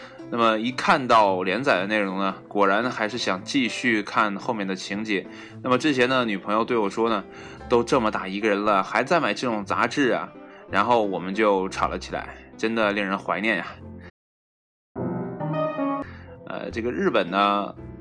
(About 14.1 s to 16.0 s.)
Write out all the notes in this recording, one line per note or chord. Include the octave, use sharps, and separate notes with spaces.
C2 B2 F3
D#3 D4
D#5
C#4